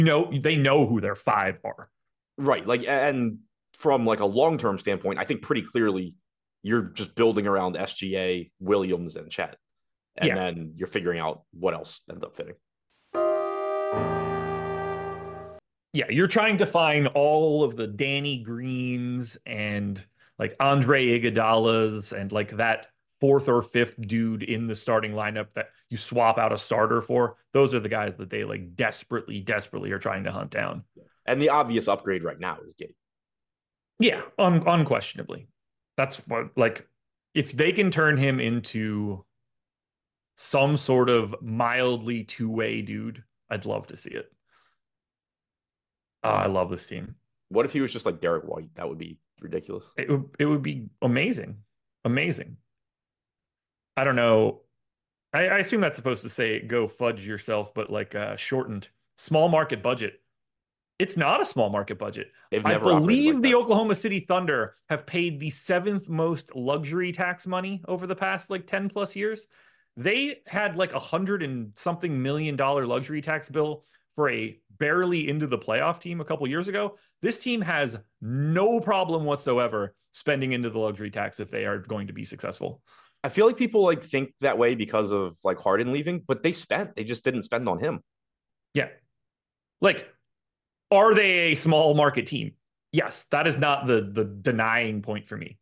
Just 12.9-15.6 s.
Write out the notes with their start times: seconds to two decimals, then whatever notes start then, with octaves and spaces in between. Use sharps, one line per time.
13.14 F4 G4 D#5
13.92 E2 A2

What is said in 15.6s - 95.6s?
Yeah, you're trying to find all of the Danny Greens and like Andre Iguodala's and like that fourth or fifth dude in the starting lineup that you swap out a starter for. Those are the guys that they like desperately, desperately are trying to hunt down. And the obvious upgrade right now is Giddey. Yeah, un- unquestionably. That's what like if they can turn him into some sort of mildly two-way dude, I'd love to see it. Oh, I love this team. What if he was just like Derrick White? That would be ridiculous. It would it would be amazing. Amazing. I don't know. I, I assume that's supposed to say go fudge yourself, but like uh shortened small market budget. It's not a small market budget. I believe like the Oklahoma City Thunder have paid the seventh most luxury tax money over the past like 10 plus years. They had like a hundred and something million dollar luxury tax bill for a barely into the playoff team a couple years ago. This team has no problem whatsoever spending into the luxury tax if they are going to be successful. I feel like people like think that way because of like Harden leaving, but they spent. They just didn't spend on him. Yeah. Like, are they a small market team? Yes, that is not the the denying point for me.